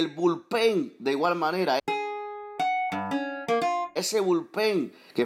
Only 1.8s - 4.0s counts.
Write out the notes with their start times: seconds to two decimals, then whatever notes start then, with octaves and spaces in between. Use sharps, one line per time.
1.88 G#4
2.59 F#5
2.92 G2
3.11 C#4
3.48 A#3
3.61 F4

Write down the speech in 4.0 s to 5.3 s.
ese bullpen que